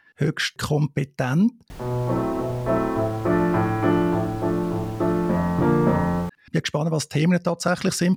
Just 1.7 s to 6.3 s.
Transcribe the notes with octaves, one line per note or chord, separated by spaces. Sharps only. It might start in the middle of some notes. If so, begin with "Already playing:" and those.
B2
F#3 A3 C4 E4
B2
F#3 A3 C4 E4
A2
F3 A3 D4
A2
F3 A3 D4
A2
F3 A3 D4
A2
F3 A3 D4
F2
D3 F3 A#3
F2